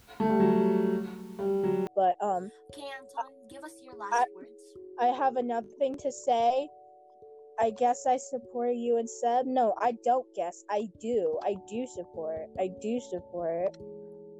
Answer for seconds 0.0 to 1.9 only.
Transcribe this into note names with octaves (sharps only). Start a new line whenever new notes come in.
A3
G3
F#3
G3
G3
F#3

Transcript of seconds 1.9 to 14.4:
But um Okay, Anton, give us your last I- words. I have another thing to say. I guess I support you and Seb. No, I don't guess. I do. I do support. I do support.